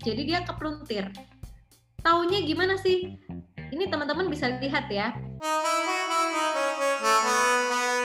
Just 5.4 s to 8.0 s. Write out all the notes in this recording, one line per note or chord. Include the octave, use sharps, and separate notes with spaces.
D#4
E4
F#4
E4
D#4
C#4
C#4
A3
B3
B3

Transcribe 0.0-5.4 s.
Jadi dia kepluntir. Taunya gimana sih? Ini teman-teman bisa lihat ya